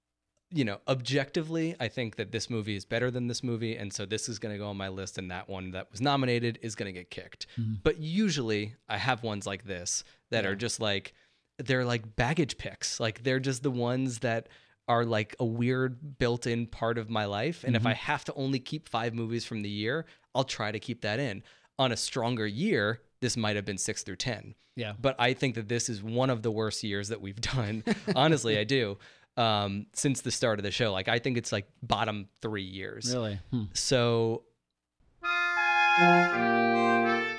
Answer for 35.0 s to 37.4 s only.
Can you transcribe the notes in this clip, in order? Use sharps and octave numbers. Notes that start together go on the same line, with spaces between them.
F4 D#6
G#5
F3
A#2 G4
C5
A4